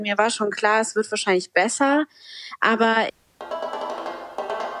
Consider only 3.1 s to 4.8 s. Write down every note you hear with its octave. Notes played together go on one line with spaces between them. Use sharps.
F3
E4
E4
D4
E4
F3
E3
F3
G3
A3
F3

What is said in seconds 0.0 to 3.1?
mir war schon klar, es wird wahrscheinlich besser. Aber